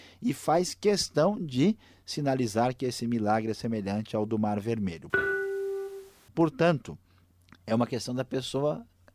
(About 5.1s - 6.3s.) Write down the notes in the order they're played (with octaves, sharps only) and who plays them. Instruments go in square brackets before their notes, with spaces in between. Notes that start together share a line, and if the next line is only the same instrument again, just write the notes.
[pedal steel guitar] G4 F#6